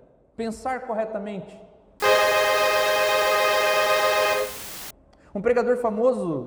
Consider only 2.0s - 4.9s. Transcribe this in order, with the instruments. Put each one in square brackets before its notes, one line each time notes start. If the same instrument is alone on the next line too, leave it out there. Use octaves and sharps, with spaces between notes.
[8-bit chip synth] G#4 C5 D#5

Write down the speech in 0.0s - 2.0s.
pensar corretamente.